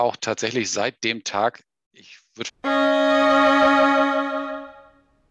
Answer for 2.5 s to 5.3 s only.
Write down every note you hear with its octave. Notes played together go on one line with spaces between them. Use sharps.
C#4 D#5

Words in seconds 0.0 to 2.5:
auch tatsächlich seit dem Tag, ich würde